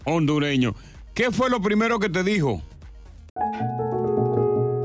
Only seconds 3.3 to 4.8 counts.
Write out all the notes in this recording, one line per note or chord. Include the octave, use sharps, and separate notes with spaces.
F#5
A3 G#5
B2 F#5
A3 A4
F#4
A3
G#4
B2 F#4
F#4
B2 G#4
B2